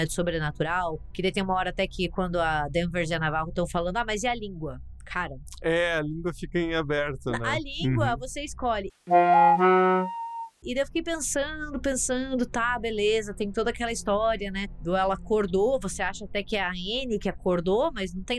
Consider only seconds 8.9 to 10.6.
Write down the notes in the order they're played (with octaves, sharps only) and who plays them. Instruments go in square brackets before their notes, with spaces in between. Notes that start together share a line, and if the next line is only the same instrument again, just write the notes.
[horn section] F3 [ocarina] F5
[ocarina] G#5
[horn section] F#3 [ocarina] A#5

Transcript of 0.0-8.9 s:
Do sobrenatural. Queria ter uma hora até que quando a Denver e a Navarro estão falando, ah, mas e a língua? Cara. É, a língua fica em aberto, né? A língua uhum. você escolhe.